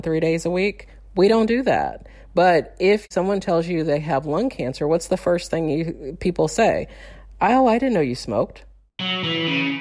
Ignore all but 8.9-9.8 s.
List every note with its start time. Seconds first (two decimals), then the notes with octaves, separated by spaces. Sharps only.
9.00 F#3
9.24 E3
9.48 C#3